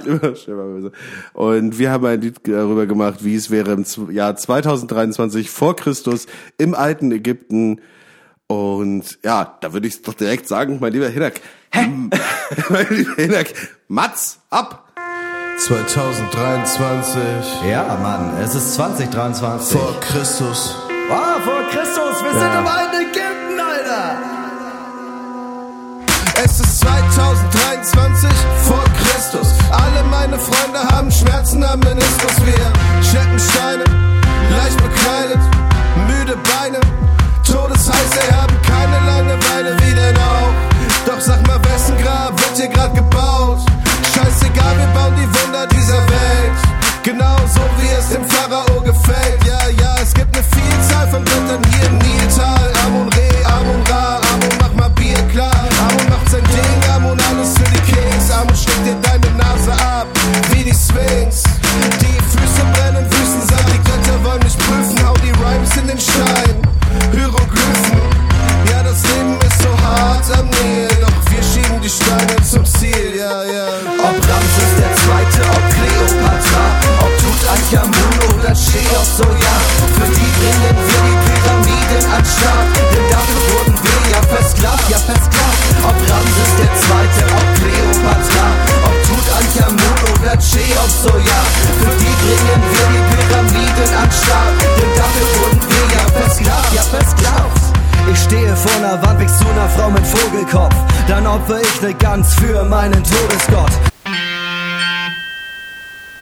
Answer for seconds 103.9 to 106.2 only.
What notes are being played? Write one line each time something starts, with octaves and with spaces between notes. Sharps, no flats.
G3
F3 G6 A#6 E7 G7
G6 A#6 E7 G7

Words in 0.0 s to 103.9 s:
Immer schlimmer böse. Und wir haben ein Lied darüber gemacht, wie es wäre im Jahr 2023 vor Christus im alten Ägypten. Und ja, da würde ich doch direkt sagen, mein lieber Hinak. Hä? mein lieber Hinak, Mats, ab! 2023 Ja, Mann, es ist 2023. vor Christus. Ah, vor Christus, wir sind im alten Ägypten, Alter! Es ist 2023 vor Christus. Alle meine Freunde haben Schmerzen am Meniskus. Wir schleppen Steine, leicht bekleidet, müde Beine. Welt. Genau so wie es dem Pharao opfer ich ne Gans für meinen Todesgott.